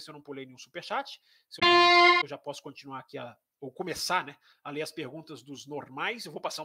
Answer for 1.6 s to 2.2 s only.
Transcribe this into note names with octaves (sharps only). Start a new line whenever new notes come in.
F4